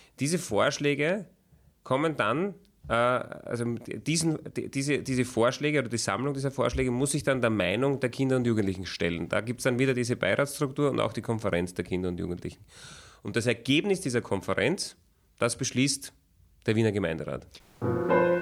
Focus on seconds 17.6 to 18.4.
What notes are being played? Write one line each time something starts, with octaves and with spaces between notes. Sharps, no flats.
B2 F3
F3 B4 C5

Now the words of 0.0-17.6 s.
Diese Vorschläge kommen dann, äh, also diesen, diese, diese Vorschläge oder die Sammlung dieser Vorschläge muss sich dann der Meinung der Kinder und Jugendlichen stellen. Da gibt es dann wieder diese Beiratsstruktur und auch die Konferenz der Kinder und Jugendlichen. Und das Ergebnis dieser Konferenz, das beschließt der Wiener Gemeinderat.